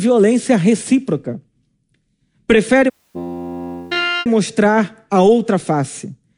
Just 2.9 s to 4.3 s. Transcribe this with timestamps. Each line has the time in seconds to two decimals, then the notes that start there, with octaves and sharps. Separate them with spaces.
3.15 F2
3.92 F4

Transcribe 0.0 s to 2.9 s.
violência recíproca. Prefere